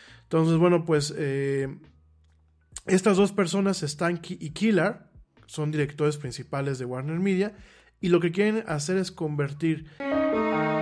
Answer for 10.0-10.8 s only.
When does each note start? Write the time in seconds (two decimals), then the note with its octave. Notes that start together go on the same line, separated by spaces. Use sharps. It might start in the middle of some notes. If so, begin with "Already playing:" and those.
Already playing: C#4
10.12 D#4
10.32 A3 D#4
10.52 D#3